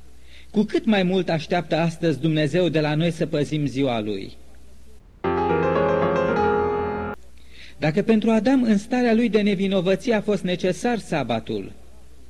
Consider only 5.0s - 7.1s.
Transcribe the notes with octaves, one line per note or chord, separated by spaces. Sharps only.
F2 G4
G#4
E3 A#4
C5
G#3 C#5
C5
F2 C#5
C5
E1 A#4
G#4
A#4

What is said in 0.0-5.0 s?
Cu cât mai mult așteaptă astăzi Dumnezeu de la noi să păzim ziua Lui.